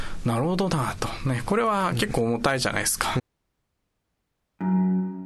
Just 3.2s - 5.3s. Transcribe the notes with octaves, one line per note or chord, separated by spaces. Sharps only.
F#2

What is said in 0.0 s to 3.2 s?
なるほどなと、ね、これは結構重たいじゃないですか、そ